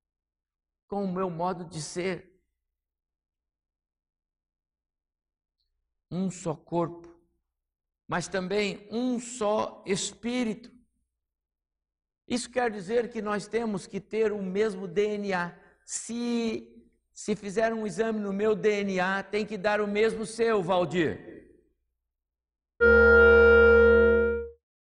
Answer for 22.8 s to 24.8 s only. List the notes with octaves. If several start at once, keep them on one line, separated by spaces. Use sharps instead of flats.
D2 A#4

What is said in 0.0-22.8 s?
com o meu modo de ser. Um só corpo, mas também um só espírito. Isso quer dizer que nós temos que ter o mesmo DNA se, se fizer um exame no meu DNA, tem que dar o mesmo seu, Valdir.